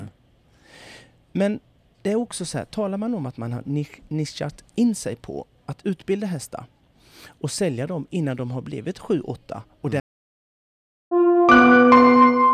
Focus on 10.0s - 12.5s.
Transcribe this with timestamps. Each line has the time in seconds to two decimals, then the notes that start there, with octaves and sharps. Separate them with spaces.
11.11 F4
11.49 B3 D6 F#6
11.92 C6